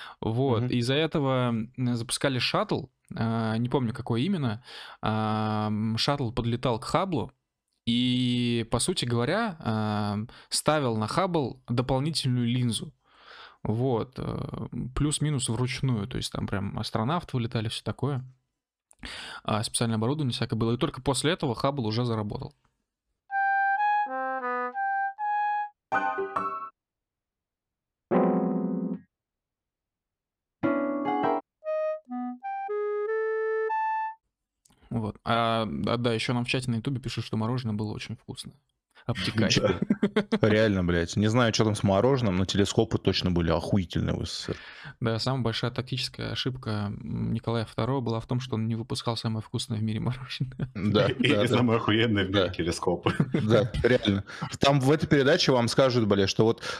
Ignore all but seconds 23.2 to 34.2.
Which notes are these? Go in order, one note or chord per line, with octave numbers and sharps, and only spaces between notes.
G5
G#5
C4
B3
G5
G#5
G5 A5 C6 D#6 F#6
G4
C#6 E6
F3 F#3 G#3 B3 C4
B3 C#4 D4 E4
G#4 F#5
A#4 E5 G5 B5 C6
D#5
B3
G5
G#4
A4
A5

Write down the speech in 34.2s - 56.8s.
Вот. А, а да, еще нам в чате на ютубе пишут, что мороженое было очень вкусное. Обтекаемое. Реально, блядь. Не знаю, что там с мороженым, но телескопы точно были охуительные в СССР. Да, самая большая тактическая ошибка Николая II была в том, что он не выпускал самое вкусное в мире мороженое. Да, И самые охуенные в мире телескопы. Да, реально. Там в этой передаче вам скажут, бля, что вот